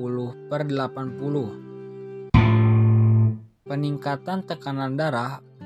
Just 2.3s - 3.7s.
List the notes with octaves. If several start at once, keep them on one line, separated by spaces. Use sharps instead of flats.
A2 F3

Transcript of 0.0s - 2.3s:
per 80.